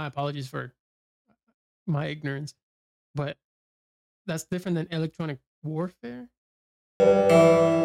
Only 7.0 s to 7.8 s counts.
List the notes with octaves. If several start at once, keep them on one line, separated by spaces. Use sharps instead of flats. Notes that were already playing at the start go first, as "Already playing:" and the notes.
Already playing: G2 B4
E3